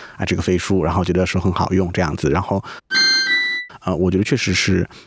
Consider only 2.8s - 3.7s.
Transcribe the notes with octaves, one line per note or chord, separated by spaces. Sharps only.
G6 C7
B6